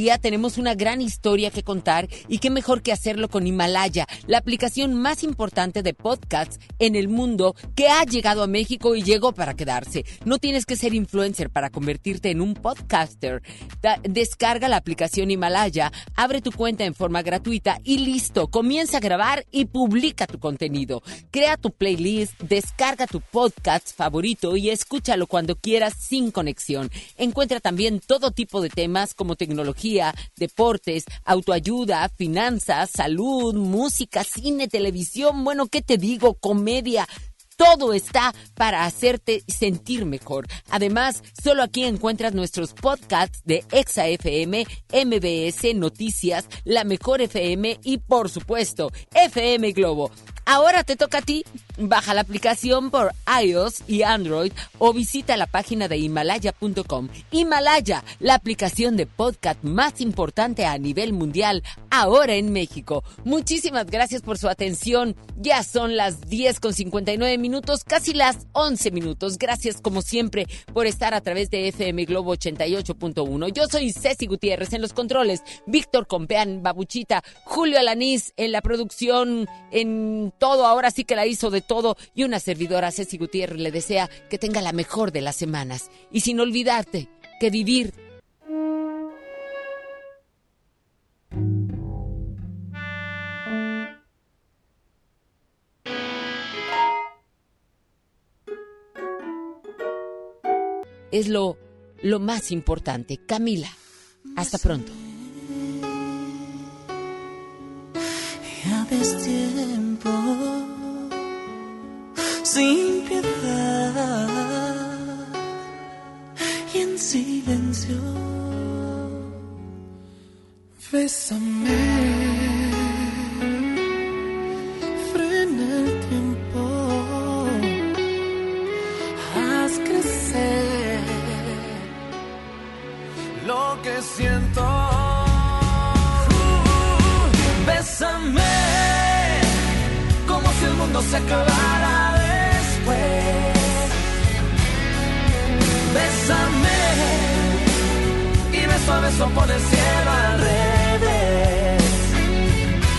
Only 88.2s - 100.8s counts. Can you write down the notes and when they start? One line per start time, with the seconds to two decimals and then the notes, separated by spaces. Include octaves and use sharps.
88.44 D#4
89.15 C#5
91.31 G#2 F#3
91.69 F#1 C2 G2
92.38 F3
92.73 D4
93.46 A3
95.86 B3 C#4 E4
96.54 G#4
96.68 F5 A#5
98.47 G#4
98.95 F#4 C#5
99.19 D4 E4
99.64 G#4
99.78 F#4 A#4 D#5
100.44 E4 G4 A4 F#5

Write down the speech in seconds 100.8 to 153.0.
es lo, lo más importante. Camila, hasta pronto. Ya tiempo sin piedad y en silencio. Bésame, frena el tiempo, se acabara después. Bésame y beso a beso por el cielo al revés.